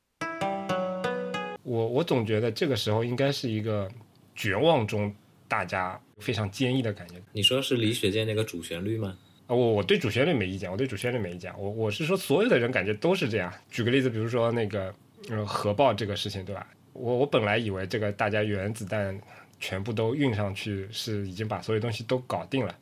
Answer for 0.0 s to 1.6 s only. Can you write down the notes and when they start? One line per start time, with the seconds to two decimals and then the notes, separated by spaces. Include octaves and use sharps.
0.21 E4
0.41 G3
0.69 F#3
1.04 B3
1.34 G#4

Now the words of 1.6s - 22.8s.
我我总觉得这个时候应该是一个。绝望中，大家非常坚毅的感觉。你说是李雪健那个主旋律吗？啊，我我对主旋律没意见，我对主旋律没意见。我我是说，所有的人感觉都是这样。举个例子，比如说那个呃核爆这个事情，对吧？我我本来以为这个大家原子弹。全部都运上去，是已经把所有东西都搞定了。